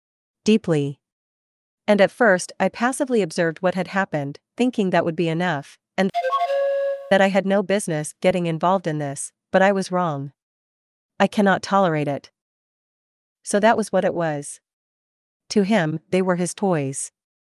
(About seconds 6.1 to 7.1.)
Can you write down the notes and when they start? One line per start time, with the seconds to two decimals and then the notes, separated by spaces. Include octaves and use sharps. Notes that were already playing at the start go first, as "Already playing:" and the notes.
6.14 F5
6.23 C5
6.31 C#6
6.39 F5
6.47 C#5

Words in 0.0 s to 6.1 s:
Deeply. And at first, I passively observed what had happened, thinking that would be enough, and